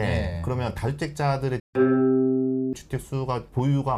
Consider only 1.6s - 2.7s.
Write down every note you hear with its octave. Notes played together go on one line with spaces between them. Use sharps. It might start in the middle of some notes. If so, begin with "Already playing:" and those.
C3